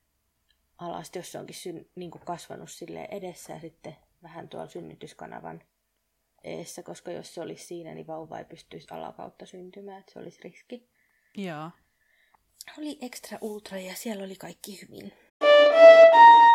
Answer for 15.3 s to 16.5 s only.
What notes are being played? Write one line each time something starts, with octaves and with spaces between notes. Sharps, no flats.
D5
E5
A#5